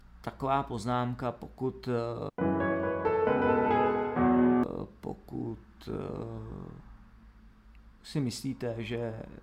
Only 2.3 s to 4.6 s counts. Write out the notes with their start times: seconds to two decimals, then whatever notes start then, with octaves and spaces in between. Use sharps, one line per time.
2.38 F#2 E3 G#3 B4
2.60 C#5
2.83 B4
3.05 A4
3.27 C#2 B2 G#3 B4
3.42 B4
3.49 A4
3.66 A4
3.71 G#4
4.15 E2 B2 F#3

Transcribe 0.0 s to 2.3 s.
taková poznámka, pokud, eh,